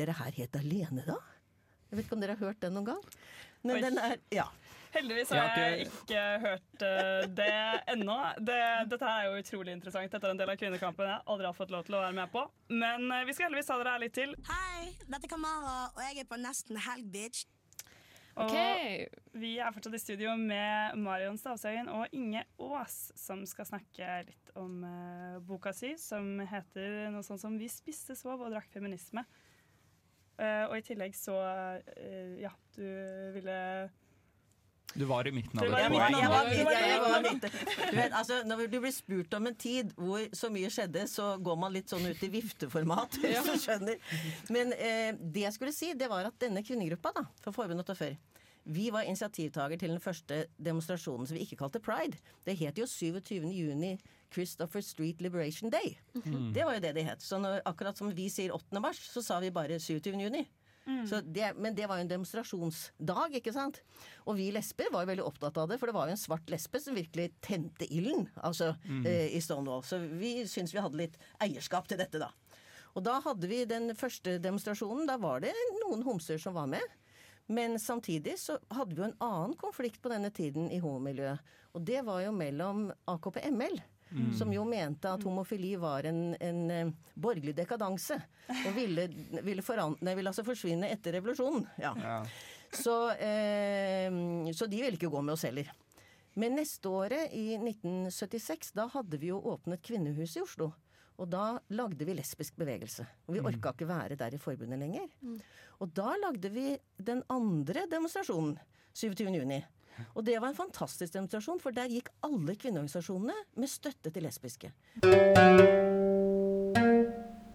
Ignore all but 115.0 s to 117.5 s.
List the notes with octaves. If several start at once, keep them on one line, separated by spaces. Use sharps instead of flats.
F#3
G3
F#3
G3
A#3